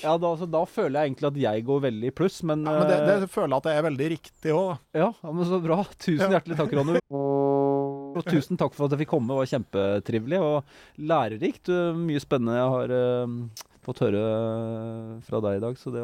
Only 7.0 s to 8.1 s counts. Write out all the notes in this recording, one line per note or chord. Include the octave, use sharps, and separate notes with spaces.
C#3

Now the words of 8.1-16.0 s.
Og tusen takk for at jeg fikk komme. Det var kjempetrivelig og lærerikt. Uh, Mye spennende jeg har uh, fått høre uh, fra deg i dag, så det